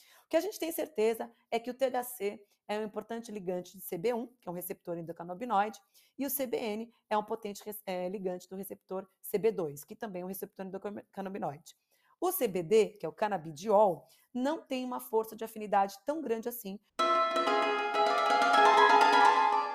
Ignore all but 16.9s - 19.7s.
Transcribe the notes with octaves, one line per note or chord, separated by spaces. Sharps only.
F4 E5
F4
F4 E5
G#4 F5
G#4
G#4
G#4 E5
D5 F5
E5
G#4 F5
D5 F5
G#4 E5 G#5
A5 C6
G#4 G#5 B5
G#4 F5 A5
G#4 F5 A5
G#5 B5
D5
A5 C6
G#4
D5